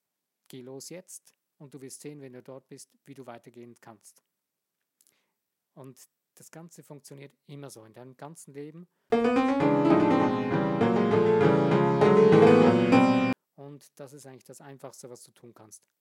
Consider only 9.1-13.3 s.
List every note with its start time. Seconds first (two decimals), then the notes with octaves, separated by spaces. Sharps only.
9.12 A#3
9.24 B3
9.36 C4
9.48 C#4
9.60 C#3 E3 G#3 D4
9.85 E4
9.90 A2 F3 G#3 D#4
10.00 D4
10.10 C4
10.20 B2 G#3
10.51 C#3 E3 G3
10.81 A#2 F#3 A#3
10.96 G#3
11.11 A#2 F3 G#3 A3
11.26 A3
11.41 C#3 E3 G3
11.71 C#3 F3 G#3
12.01 D3 F#3 G#3
12.17 A3
12.32 A2 E3 G#3 A3
12.42 A#3
12.47 B3
12.62 A#2 F#3
12.92 B2 G3 C4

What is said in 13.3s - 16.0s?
und das ist eigentlich das Einfachste, was du tun kannst.